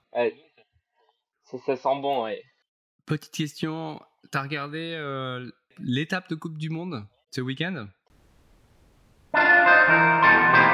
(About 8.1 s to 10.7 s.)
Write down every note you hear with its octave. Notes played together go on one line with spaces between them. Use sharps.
D4 F4
D#4 C5
E3 A#4
B2 G3 A4 C6
B2
A#3 D#4 E4 G4 C5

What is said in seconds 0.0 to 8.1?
ça. Ça sent bon, ouais. Petite question, t'as regardé l'étape de Coupe du Monde ce week-end?